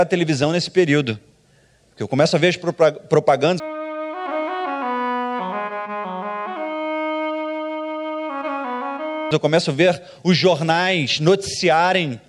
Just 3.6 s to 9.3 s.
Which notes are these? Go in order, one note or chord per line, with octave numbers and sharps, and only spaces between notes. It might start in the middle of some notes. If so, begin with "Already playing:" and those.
Already playing: D#4
F#4
C#4
D#4
F#4
C#4
B3
F#3
G#3
G#3
G#3
F#3
G#3
F#4
D#4
C#4
D#4
C#4
B3
C#4
D#4